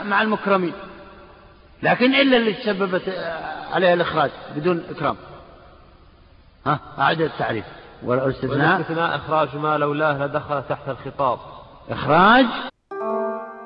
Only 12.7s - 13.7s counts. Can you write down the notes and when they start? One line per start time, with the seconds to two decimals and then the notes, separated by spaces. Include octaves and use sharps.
12.91 G4
13.00 A3
13.09 A#3